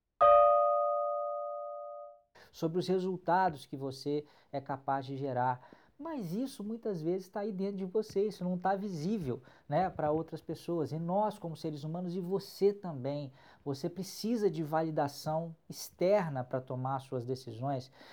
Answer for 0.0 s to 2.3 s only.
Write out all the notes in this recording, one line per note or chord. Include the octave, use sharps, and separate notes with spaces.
D5 F5 D#6